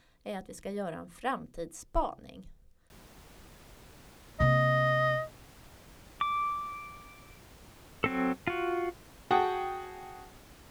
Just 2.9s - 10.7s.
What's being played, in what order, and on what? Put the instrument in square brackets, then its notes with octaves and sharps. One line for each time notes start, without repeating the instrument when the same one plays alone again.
[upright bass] C3 A#3 [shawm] D#5
[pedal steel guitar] D6
F#3 C4 A4
F4 F#4
[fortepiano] F#4 G#4 F#5 G5 A5